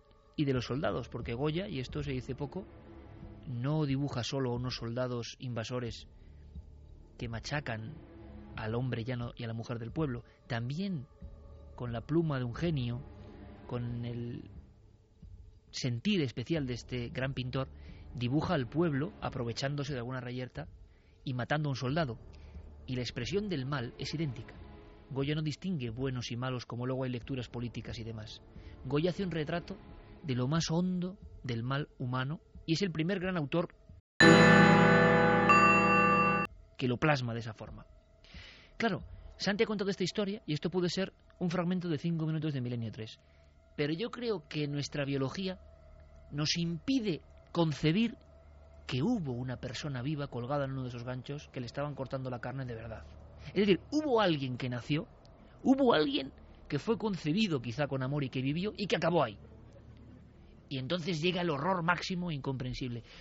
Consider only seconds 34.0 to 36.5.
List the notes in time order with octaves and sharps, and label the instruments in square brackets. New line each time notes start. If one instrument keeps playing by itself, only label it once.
[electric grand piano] A#1 E3 G3 [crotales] A6
[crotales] D6